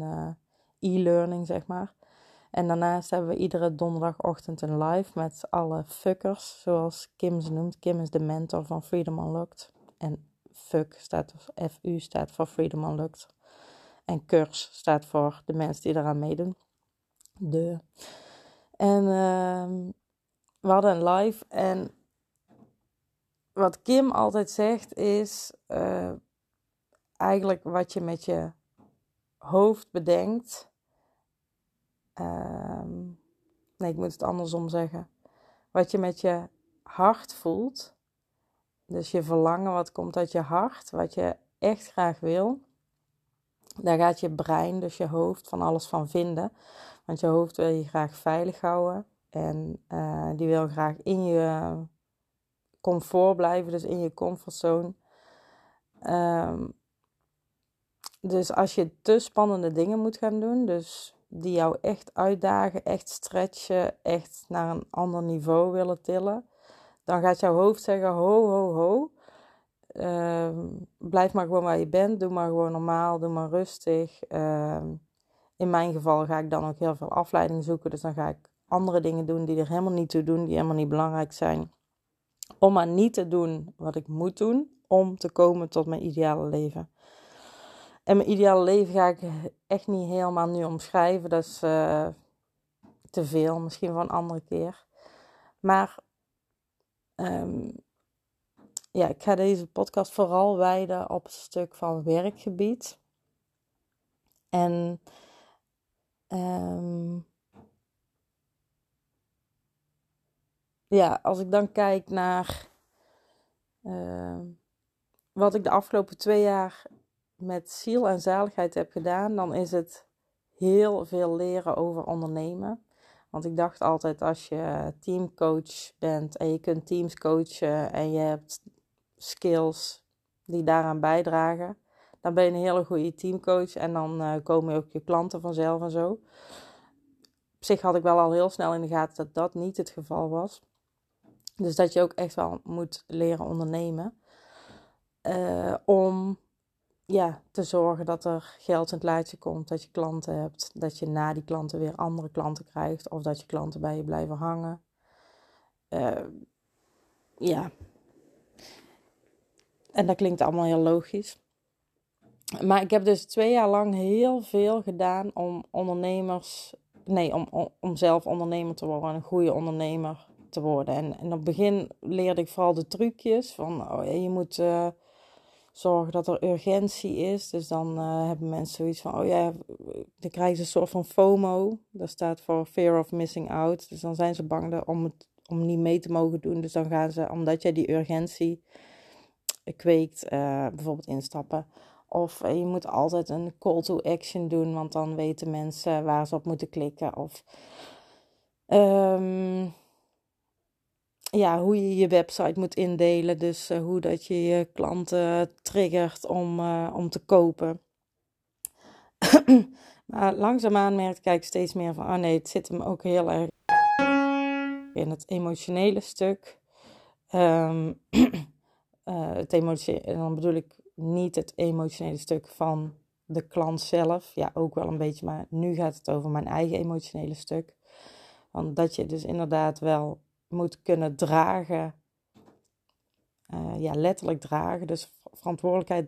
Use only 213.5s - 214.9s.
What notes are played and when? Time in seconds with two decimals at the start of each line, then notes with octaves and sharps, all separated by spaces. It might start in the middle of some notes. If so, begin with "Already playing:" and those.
213.69 G#5
213.99 C#4